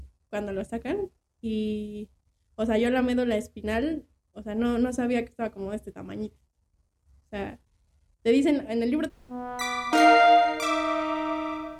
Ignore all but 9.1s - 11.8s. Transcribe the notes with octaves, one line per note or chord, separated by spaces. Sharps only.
B3
D6 B6
D#4 A#4 F5 C7
D#4 E5 D6